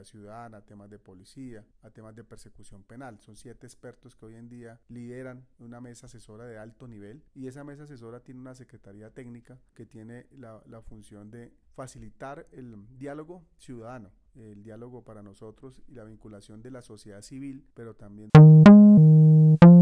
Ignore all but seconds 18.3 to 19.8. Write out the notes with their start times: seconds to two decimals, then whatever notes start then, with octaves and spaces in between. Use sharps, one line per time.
18.35 D#3
18.66 G#3
18.97 D#3
19.62 F3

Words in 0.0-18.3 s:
ciudadana, a temas de policía, a temas de persecución penal. Son siete expertos que hoy en día lideran una mesa asesora de alto nivel y esa mesa asesora tiene una secretaría técnica que tiene la, la función de facilitar el diálogo ciudadano El diálogo para nosotros y la vinculación de la sociedad civil, pero también